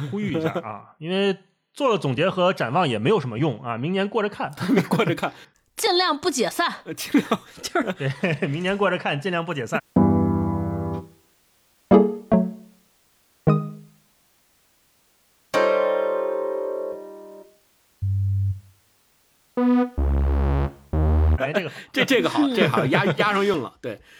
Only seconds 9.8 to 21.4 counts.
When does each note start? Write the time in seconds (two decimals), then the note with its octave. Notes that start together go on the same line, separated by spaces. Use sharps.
9.96 E2 G2 E3
11.91 G3 A#3 E4 G#4 A4
12.32 F#3 A3
13.47 D#3 G#3 D#6
15.54 G3 D#4 F4 A4 C5 C#5
18.02 G2
19.57 B3
19.98 C#2
20.93 D#2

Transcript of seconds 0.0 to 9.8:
呼吁一下啊，因为做了总结和展望也没有什么用啊，明年过着看。过着看，尽量不解散，呃尽量就是对，明年过着看，尽量不解散。